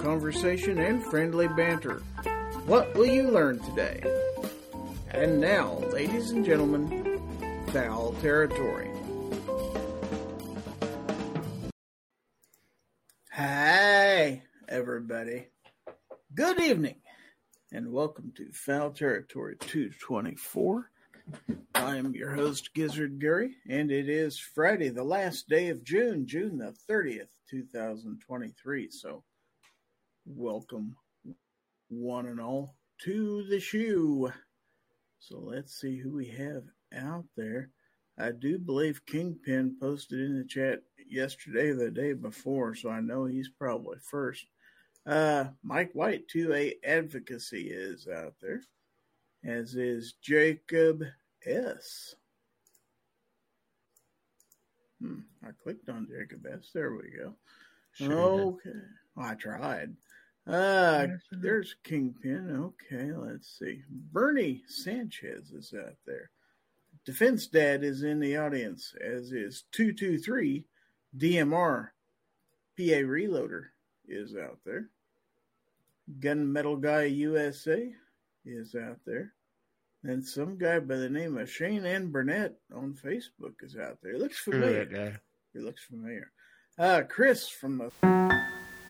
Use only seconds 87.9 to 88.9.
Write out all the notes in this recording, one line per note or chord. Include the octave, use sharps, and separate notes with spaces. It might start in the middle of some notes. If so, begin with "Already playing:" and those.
F#3
A6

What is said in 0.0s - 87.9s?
conversation, and friendly banter. What will you learn today? And now, ladies and gentlemen, Fowl Territory. Hi, everybody. Good evening, and welcome to Fowl Territory 224. I am your host, Gizzard Gary, and it is Friday, the last day of June, June the 30th, 2023. So, welcome, one and all, to the shoe. So, let's see who we have out there. I do believe Kingpin posted in the chat yesterday or the day before, so I know he's probably first. Uh, Mike White, 2A Advocacy, is out there, as is Jacob S. Hmm, I clicked on Jacob S. There we go. Sure okay. Well, I tried. Uh, there's Kingpin. Okay, let's see. Bernie Sanchez is out there. Defense Dad is in the audience, as is 223 DMR. PA Reloader is out there. Gunmetal Guy USA is out there. And some guy by the name of Shane N. Burnett on Facebook is out there. He looks familiar. guy. He looks familiar. Uh, Chris from the